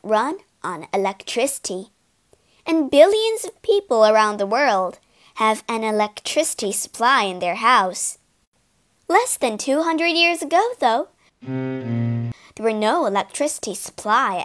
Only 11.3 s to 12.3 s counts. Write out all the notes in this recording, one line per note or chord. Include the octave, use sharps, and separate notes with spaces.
C3
A#2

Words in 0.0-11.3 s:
run on electricity. And billions of people around the world have an electricity supply in their house. Less than 200 years ago, though,